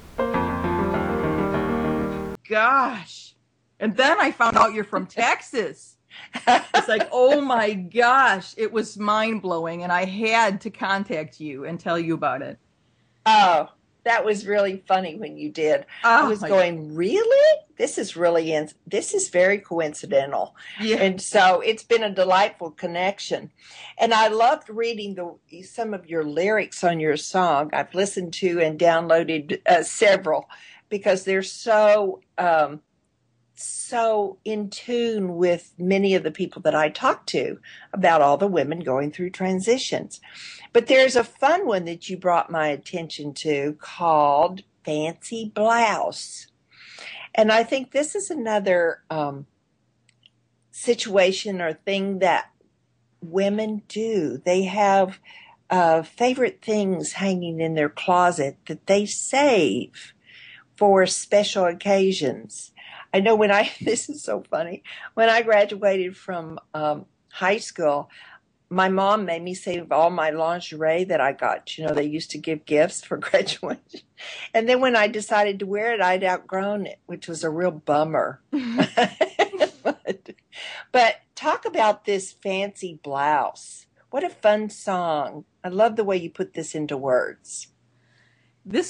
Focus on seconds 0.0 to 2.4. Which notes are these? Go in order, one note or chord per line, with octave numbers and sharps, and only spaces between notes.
A#3 C5
F2
F2
F3
G3
D#2
A#3
D#3
G3
D#2
A#3
D#3
G3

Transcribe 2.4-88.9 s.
gosh. And then I found out you're from Texas. It's like, oh my gosh, it was mind blowing. And I had to contact you and tell you about it. Oh, that was really funny when you did. I Oh, was my going, really? This is really in, this is very coincidental. Yeah. And so it's been a delightful connection. And I loved reading the some of your lyrics on your song. I've listened to and downloaded uh, several because they're so um, so in tune with many of the people that I talk to about all the women going through transitions. But there's a fun one that you brought my attention to called Fancy Blouse. And I think this is another um, situation or thing that women do. They have uh, favorite things hanging in their closet that they save for special occasions. I know when I, this is so funny, when I graduated from um, high school, my mom made me save all my lingerie that I got. You know, they used to give gifts for graduation. And then when I decided to wear it, I'd outgrown it, which was a real bummer. but, but talk about this fancy blouse. What a fun song. I love the way you put this into words. This